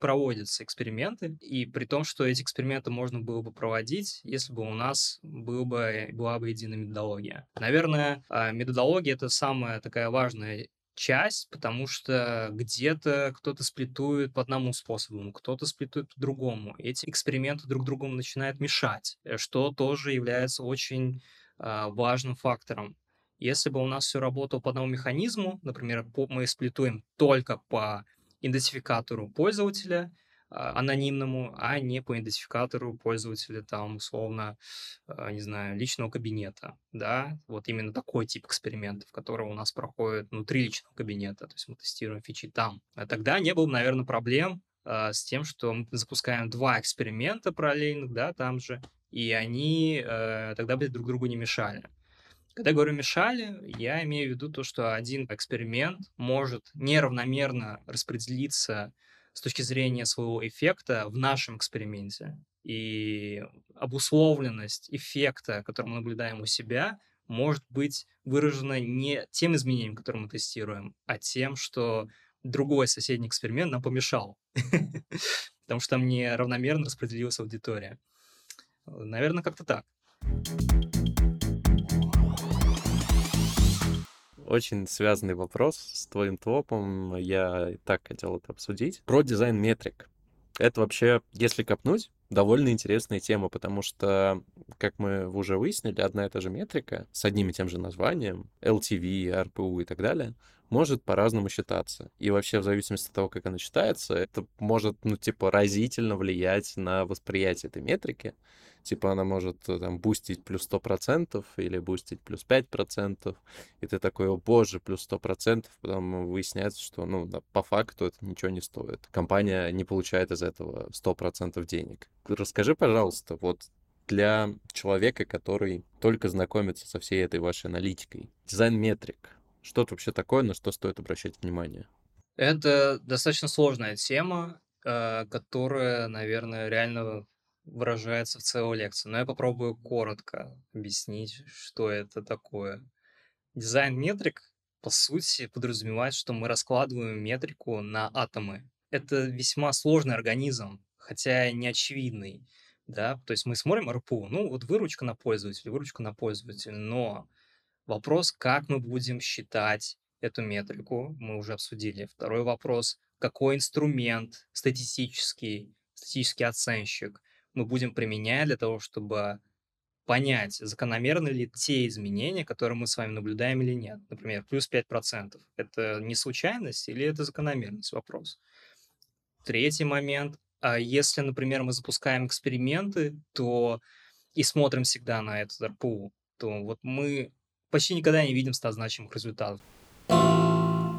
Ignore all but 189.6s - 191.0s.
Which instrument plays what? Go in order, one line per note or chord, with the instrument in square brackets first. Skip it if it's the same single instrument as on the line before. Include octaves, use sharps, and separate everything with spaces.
[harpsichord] A1 A3 F4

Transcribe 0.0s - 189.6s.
проводятся эксперименты, и при том, что эти эксперименты можно было бы проводить, если бы у нас был бы, была бы единая методология. Наверное, а, методология— это самая такая важная часть, потому что где-то кто-то сплитует по одному способу, кто-то сплитует по другому. Эти эксперименты друг другу начинают мешать, э, что тоже является очень важным фактором. Если бы у нас все работало по одному механизму, например, мы сплитуем только по идентификатору пользователя, а, анонимному, а не по идентификатору пользователя, там, условно, а, не знаю, личного кабинета, да, вот именно такой тип экспериментов, который у нас проходит внутри личного кабинета, то есть мы тестируем фичи там. А тогда не было, наверное, проблем с тем, что мы запускаем два эксперимента параллельных, да, там же, и они э, тогда бы друг другу не мешали. Когда я говорю мешали, я имею в виду то, что один эксперимент может неравномерно распределиться с точки зрения своего эффекта в нашем эксперименте. И обусловленность эффекта, который мы наблюдаем у себя, может быть выражена не тем изменением, которое мы тестируем, а тем, что другой соседний эксперимент нам помешал. Потому что там неравномерно распределилась аудитория. Наверное, как-то так. Очень связанный вопрос с твоим топом. Я и так хотел это обсудить. Про дизайн метрик. Это вообще, если копнуть, довольно интересная тема, потому что, как мы уже выяснили, одна и та же метрика с одним и тем же названием, LTV, RPU и так далее, может по-разному считаться. И вообще, в зависимости от того, как она считается, это может, ну, типа, разительно влиять на восприятие этой метрики. Типа, она может, э, там, бустить плюс 100% или бустить плюс 5%, и ты такой, о боже, плюс 100%, потом выясняется, что, ну, по факту это ничего не стоит. Компания не получает из этого 100% денег. Расскажи, пожалуйста, вот для человека, который только знакомится со всей этой вашей аналитикой, дизайн метрик, что это вообще такое, на что стоит обращать внимание? Это достаточно сложная тема, э, которая, наверное, реально выражается в целой лекции. Но я попробую коротко объяснить, что это такое. Дизайн метрик, по сути, подразумевает, что мы раскладываем метрику на атомы. Это весьма сложный организм, хотя не очевидный. Да? То есть мы смотрим РПУ, ну вот выручка на пользователя, выручка на пользователя, но Вопрос, как мы будем считать эту метрику, мы уже обсудили. Второй вопрос, какой инструмент статистический, статистический оценщик мы будем применять для того, чтобы понять, закономерны ли те изменения, которые мы с вами наблюдаем или нет. Например, плюс 5%. Это не случайность или это закономерность? Вопрос. Третий момент. А если, например, мы запускаем эксперименты, то и смотрим всегда на этот РПУ, то вот мы почти никогда не видим 100 значимых результатов.